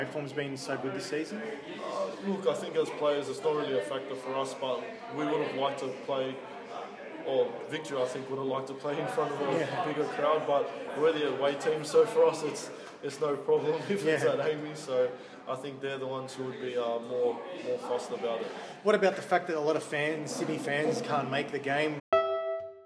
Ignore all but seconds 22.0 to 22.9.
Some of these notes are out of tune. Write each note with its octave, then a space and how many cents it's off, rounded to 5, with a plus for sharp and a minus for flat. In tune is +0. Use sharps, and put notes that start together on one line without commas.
G4 +0 E5 -10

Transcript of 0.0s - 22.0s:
form's been so good this season? Uh, look, I think as players, it's not really a factor for us, but we would have liked to play. Or Victory, I think, would have liked to play in front of a Yeah. bigger crowd, but we're the away team, so for us, it's it's no problem if it's at AAMI. So I think they're the ones who would be uh, more more fussed about it. What about the fact that a lot of fans, Sydney fans, can't make the game?